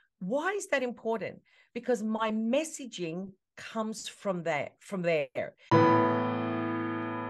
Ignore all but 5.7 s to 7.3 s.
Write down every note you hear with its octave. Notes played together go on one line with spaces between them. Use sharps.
A2 E3 B3 B5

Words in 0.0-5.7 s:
Why is that important? Because my messaging comes from that from there.